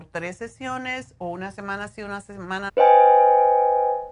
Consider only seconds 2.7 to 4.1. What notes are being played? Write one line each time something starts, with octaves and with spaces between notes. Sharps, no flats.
B4 C5 D#5 G5 G#5